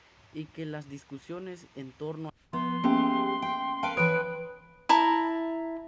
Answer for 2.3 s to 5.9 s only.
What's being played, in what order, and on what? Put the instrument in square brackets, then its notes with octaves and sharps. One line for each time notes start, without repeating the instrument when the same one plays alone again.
[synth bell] F3 [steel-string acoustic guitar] B3 [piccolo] C6
[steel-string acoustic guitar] G3 G4 G#4 [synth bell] A#3 B3 C#4
[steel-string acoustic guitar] G5
[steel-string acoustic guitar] A#4 B4 F5 [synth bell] G5 A5 D7
[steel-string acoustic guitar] E3 C#5 [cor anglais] B4 [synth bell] D#6 [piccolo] D7
[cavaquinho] E4 A5 A#5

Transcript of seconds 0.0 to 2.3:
y que las discusiones en torno